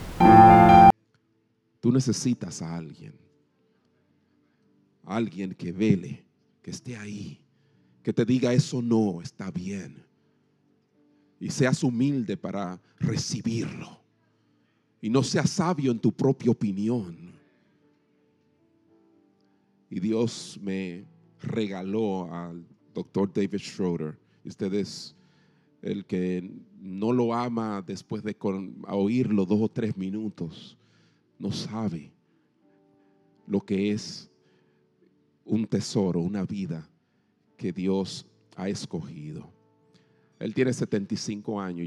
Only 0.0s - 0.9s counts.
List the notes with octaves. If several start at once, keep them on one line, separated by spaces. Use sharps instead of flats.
A2 F3 G5
F5
G5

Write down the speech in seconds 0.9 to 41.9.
Tú necesitas a alguien, alguien que vele, que esté ahí, que te diga eso no está bien y seas humilde para recibirlo y no seas sabio en tu propia opinión. Y Dios me regaló al doctor David Schroeder. Ustedes, el que no lo ama después de oírlo dos o tres minutos, no sabe lo que es un tesoro, una vida que Dios ha escogido. Él tiene 75 años.